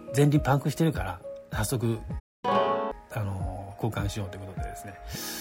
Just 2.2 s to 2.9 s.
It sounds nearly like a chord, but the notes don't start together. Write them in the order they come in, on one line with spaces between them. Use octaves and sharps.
B3 C#4 G#3 A3